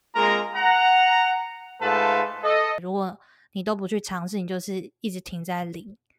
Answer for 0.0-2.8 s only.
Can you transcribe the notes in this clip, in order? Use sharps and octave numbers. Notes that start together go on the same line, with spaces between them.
G#3 A#3 C4 F4 A#4 A#5
F#5 A#5
G#2 A3 F4 A4 B4 A5
A4 D#5